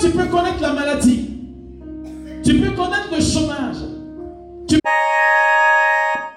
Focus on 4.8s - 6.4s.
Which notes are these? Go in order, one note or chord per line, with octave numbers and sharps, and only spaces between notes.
C#5 D#5 G#5 A#5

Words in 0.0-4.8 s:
tu peux connaître la maladie, tu peux connaître le chômage, tu